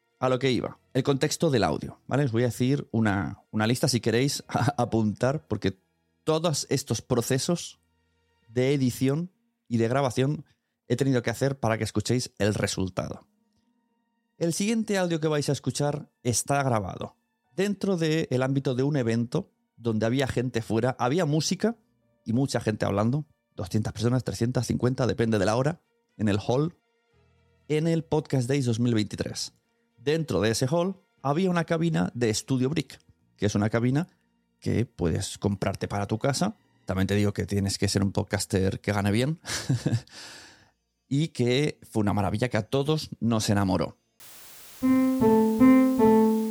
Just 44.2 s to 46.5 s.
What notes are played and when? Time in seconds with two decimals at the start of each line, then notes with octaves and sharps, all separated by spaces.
44.83 C4
45.21 A3
45.60 C4
45.99 A3